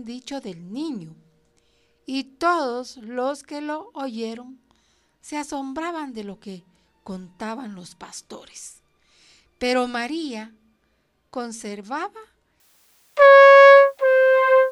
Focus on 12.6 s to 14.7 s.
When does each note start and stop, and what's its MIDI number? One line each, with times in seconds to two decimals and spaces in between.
13.19 13.86 73
14.02 14.66 72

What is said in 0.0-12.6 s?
dicho del niño, y todos los que lo oyeron se asombraban de lo que contaban los pastores. Pero María conservaba